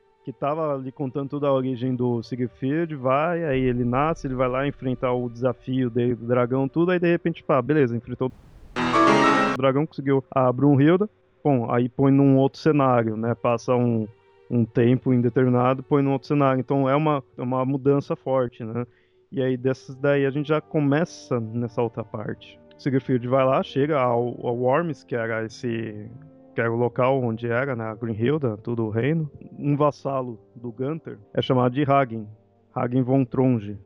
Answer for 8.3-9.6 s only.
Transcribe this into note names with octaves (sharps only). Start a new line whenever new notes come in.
E2 B2
E4 A4 D5 C#6 D6
C#3 G#3 G4 A#5
C#2 E6 A#6
C4